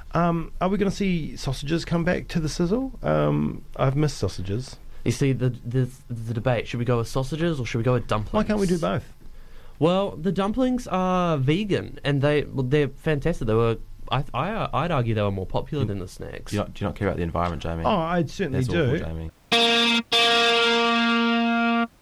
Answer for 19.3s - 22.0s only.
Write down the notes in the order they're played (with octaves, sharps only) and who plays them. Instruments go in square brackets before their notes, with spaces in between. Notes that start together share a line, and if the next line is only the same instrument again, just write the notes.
[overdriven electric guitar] A#3
A#3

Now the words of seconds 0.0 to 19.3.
Um, are we going to see sausages come back to the sizzle? Um, I've missed sausages. You see, the, the the debate: should we go with sausages or should we go with dumplings? Why can't we do both? Well, the dumplings are vegan, and they well, they're fantastic. They were, I, I I'd argue, they were more popular than the snacks. Do you, not, do you not care about the environment, Jamie? Oh, I certainly That's do. awful, Jamie.